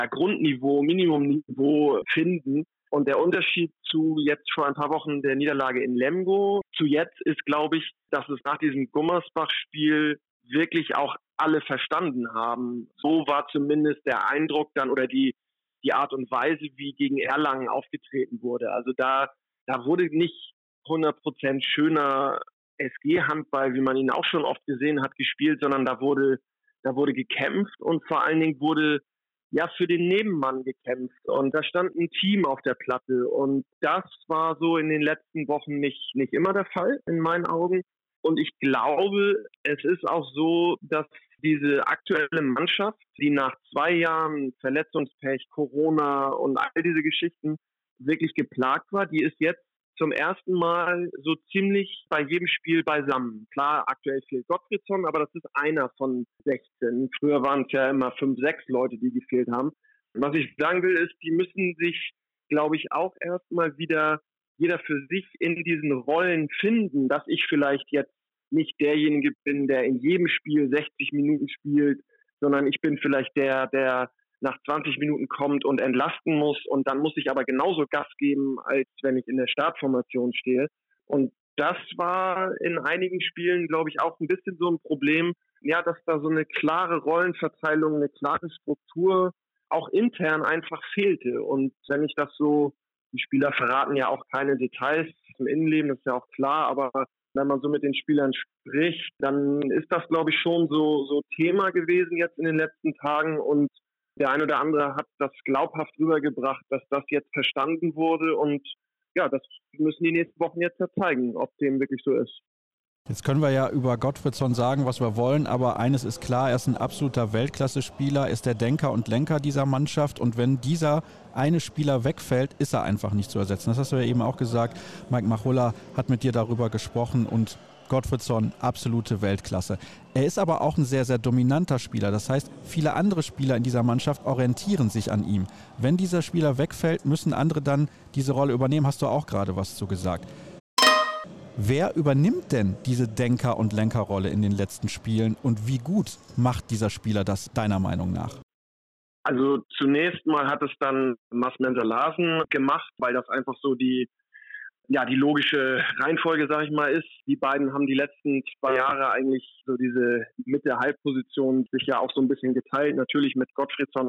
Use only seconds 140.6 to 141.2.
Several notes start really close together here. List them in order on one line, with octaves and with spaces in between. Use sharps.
C6 D#5 D#6